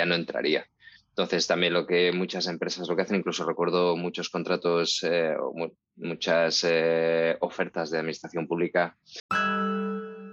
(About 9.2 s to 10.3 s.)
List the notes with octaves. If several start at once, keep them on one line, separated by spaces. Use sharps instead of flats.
G3 A4 D#5 E6 F#6 G#6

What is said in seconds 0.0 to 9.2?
no entraría. Entonces, también lo que muchas empresas lo que hacen, incluso recuerdo muchos contratos, eh, muchas eh, ofertas de administración pública,